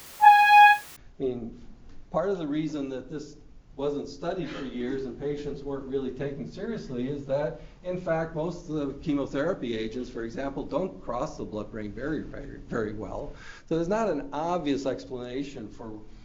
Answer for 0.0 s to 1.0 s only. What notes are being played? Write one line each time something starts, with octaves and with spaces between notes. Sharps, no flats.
G#5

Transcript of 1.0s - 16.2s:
I mean, part of the reason that this wasn't studied for years and patients weren't really taken seriously is that, in fact, most of the chemotherapy agents, for example, don't cross the blood-brain barrier very, very well. So there's not an obvious explanation for